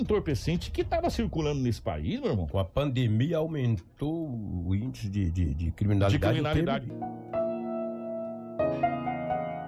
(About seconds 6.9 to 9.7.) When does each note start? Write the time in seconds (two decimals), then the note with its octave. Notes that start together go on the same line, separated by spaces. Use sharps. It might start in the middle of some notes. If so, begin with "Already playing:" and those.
Already playing: A#2 F3 A#3 D#4
7.02 F#5
7.33 E5
8.59 E2 C#3 E3 D#5
8.83 F5
9.06 F#5
9.30 F#5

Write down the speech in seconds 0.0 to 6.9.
entorpecente que estava circulando nesse país, meu irmão. Com a pandemia aumentou o índice de, de, de criminalidade, De criminalidade.